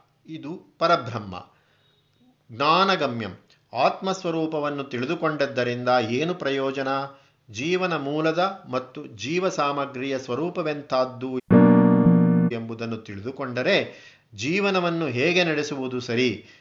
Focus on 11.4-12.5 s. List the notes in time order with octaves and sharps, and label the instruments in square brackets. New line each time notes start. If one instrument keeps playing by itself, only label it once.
[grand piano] B2 A#3 D4 [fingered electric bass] F#3
[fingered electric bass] F3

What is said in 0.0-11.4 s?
ಇದು ಪರಬ್ರಹ್ಮ. ಜ್ಞಾನಗಮ್ಯಂ. ಆತ್ಮಸ್ವರೂಪವನ್ನು ತಿಳಿದುಕೊಂಡದ್ದರಿಂದ ಏನು ಪ್ರಯೋಜನ? ಜೀವನ ಮೂಲದ ಮತ್ತು ಜೀವ ಸಾಮಗ್ರಿಯ ಸ್ವರೂಪವೆಂಥದ್ದು